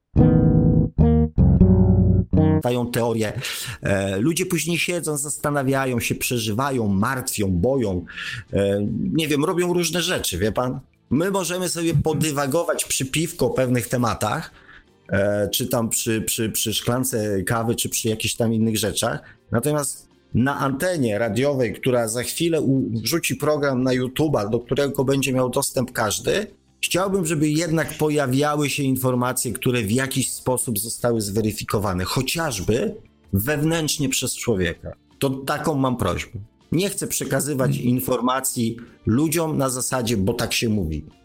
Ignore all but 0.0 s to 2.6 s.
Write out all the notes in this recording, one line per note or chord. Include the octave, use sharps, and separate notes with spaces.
E1 A1 D#3 B3
D#2 G3 A#3
C2 F2
A#1 F#2 F#3 G3
F#2 D#3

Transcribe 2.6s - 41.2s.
teorie. E, ludzie później siedzą, zastanawiają się, przeżywają, martwią, boją, e, nie wiem, robią różne rzeczy, wie pan? My możemy sobie podywagować przy piwko o pewnych tematach, e, czy tam przy, przy, przy szklance kawy, czy przy jakichś tam innych rzeczach. Natomiast na antenie radiowej, która za chwilę wrzuci program na YouTube'a, do którego będzie miał dostęp każdy, chciałbym, żeby jednak pojawiały się informacje, które w jakiś sposób zostały zweryfikowane, chociażby wewnętrznie przez człowieka. To taką mam prośbę. Nie chcę przekazywać informacji ludziom na zasadzie, bo tak się mówi.